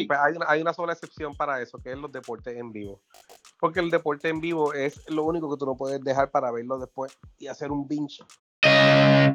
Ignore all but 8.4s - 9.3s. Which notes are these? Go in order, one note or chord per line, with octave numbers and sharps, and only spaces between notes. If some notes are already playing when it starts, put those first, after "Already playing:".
C#3 D#5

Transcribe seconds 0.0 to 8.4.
Pues hay, una, sola excepción para eso, que es los deportes en vivo. Porque el deporte en vivo es lo único que tú no puedes dejar para verlo después y hacer un binge